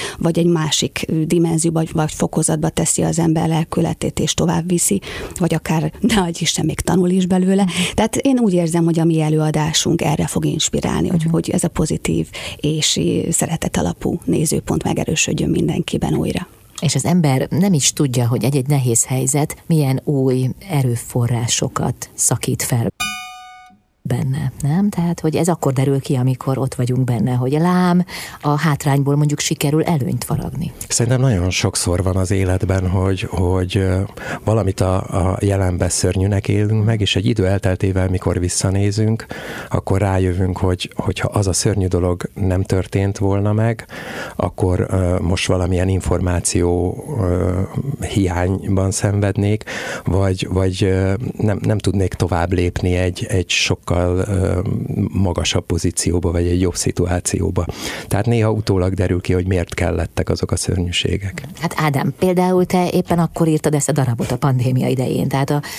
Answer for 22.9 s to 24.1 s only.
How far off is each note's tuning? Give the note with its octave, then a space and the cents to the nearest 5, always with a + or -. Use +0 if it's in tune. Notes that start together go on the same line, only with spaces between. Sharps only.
F#5 +0 D#6 -35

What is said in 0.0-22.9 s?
vagy egy másik dimenzióba, vagy fokozatba teszi az ember lelkületét, és tovább viszi, vagy akár, de hogy Isten még tanul is belőle. Tehát én úgy érzem, hogy a mi előadásunk erre fog inspirálni, hogy, hogy ez a pozitív és szeretet alapú nézőpont megerősödjön mindenkiben újra. És az ember nem is tudja, hogy egy-egy nehéz helyzet milyen új erőforrásokat szakít fel